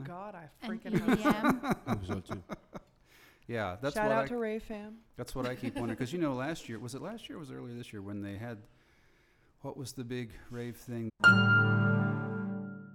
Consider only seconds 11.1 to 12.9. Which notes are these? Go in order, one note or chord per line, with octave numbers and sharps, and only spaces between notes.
A2 D3 G3 F6